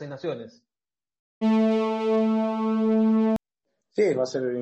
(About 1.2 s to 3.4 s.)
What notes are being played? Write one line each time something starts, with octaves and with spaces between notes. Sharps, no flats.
A3
A3
A3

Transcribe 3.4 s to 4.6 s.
Sí, va a ser,